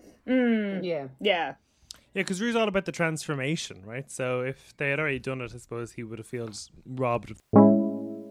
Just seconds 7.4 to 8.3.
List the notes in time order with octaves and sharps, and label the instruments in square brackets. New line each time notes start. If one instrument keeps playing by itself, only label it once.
[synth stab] A2 G#3 C#4 E4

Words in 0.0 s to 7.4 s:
Yeah. Yeah. Yeah, because Ru's all about the transformation, right? So if they had already done it, I suppose he would have felt robbed of